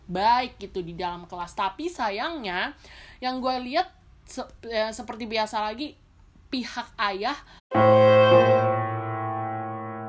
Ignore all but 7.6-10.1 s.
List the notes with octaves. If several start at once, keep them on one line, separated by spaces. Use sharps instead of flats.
A2 C5
A#2